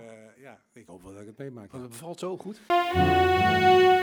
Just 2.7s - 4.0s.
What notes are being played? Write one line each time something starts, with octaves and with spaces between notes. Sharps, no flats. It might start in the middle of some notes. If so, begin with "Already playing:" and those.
Already playing: F4
F2 D3 F3 F#4
G2 E3 A3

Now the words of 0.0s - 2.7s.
ja, ja ik hoop wel dat ik het meemaak. Want het bevalt zo goed.